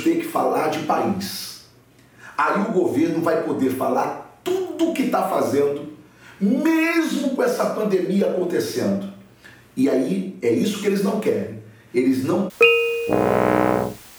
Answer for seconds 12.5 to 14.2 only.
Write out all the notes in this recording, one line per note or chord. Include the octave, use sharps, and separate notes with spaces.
A#4 D#7 F7
B1 G#2